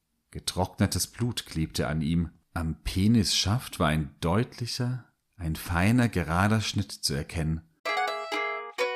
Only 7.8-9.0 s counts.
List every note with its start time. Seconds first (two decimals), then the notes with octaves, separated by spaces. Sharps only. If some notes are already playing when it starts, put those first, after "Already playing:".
7.85 A#3 E4 G#4 E5
7.97 F#5
8.08 E5
8.32 A#3 E4 G#4
8.78 C#4 F#4 B4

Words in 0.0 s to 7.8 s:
Getrocknetes Blut klebte an ihm. Am Penisschaft war ein deutlicher, ein feiner, gerader Schnitt zu erkennen.